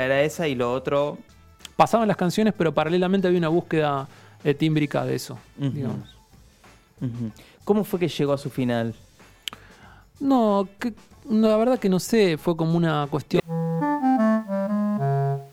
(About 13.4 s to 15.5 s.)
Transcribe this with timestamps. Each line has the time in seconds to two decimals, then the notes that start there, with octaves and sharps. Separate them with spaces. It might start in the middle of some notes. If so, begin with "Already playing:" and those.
13.45 E3
13.81 D4
14.01 C4
14.17 A3
14.45 G3
14.68 G#3
14.98 C#3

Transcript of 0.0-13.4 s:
era esa y lo otro... pasaban las canciones, pero paralelamente había una búsqueda eh, tímbrica de eso, digamos. ¿Cómo fue que llegó a su final? No, que- no, la verdad que no sé, fue como una cuestión.